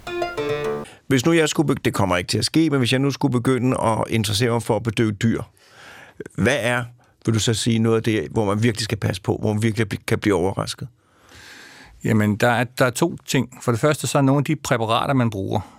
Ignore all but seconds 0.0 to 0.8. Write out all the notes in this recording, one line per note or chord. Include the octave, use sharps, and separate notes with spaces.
F4
F5
D3
D3
D2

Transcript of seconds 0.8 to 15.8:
Hvis nu jeg skulle, det kommer ikke til at ske, men hvis jeg nu skulle begynde at interessere mig for at bedøve dyr, hvad er, vil du så sige, noget af det, hvor man virkelig skal passe på, hvor man virkelig kan blive overrasket? Jamen, der er, der er to ting. For det første, så er nogle af de præparater, man bruger,